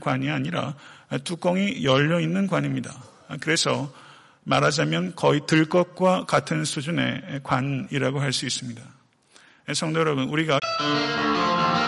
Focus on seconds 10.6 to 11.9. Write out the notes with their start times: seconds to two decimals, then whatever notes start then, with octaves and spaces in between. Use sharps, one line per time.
10.63 E5
10.80 D3
10.95 A#3
11.17 D2
11.35 F3
11.58 D#2
11.75 A#3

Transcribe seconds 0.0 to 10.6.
관이 아니라 뚜껑이 열려 있는 관입니다. 그래서 말하자면 거의 들것과 같은 수준의 관이라고 할수 있습니다. 성도 여러분, 우리가